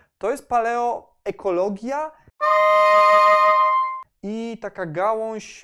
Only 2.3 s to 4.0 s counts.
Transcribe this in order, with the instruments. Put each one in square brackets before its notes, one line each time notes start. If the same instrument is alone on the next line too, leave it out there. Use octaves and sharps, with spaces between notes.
[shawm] D#5 [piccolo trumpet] C6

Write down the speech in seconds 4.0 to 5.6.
i taka gałąź,